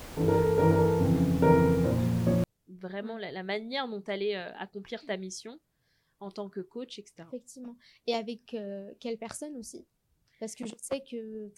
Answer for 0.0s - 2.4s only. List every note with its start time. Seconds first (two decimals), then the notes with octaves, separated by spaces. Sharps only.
0.17 G2 E3 A4
0.28 A#4
0.38 A4
0.58 G2 E3 A#4
0.71 A#4
0.79 A4
1.00 F2 C#3 E3
1.42 F2 C#3 E3 A#4
1.84 A#2 F3 C5
2.26 F3 C#5